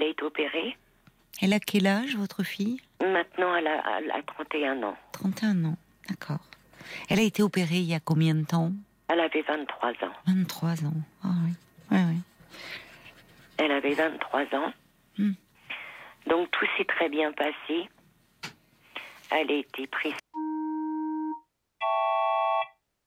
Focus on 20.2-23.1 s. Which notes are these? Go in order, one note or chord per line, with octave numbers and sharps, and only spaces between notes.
D#4
E5 G5 A5 C#6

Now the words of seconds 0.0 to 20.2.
a été opérée. Elle a quel âge, votre fille? Maintenant, elle a, elle a 31 ans. 31 ans, d'accord. Elle a été opérée il y a combien de temps? Elle avait 23 ans. 23 ans. Ah oui, oui, oui. Elle avait 23 ans. Hmm. Donc tout s'est très bien passé. Elle a été prise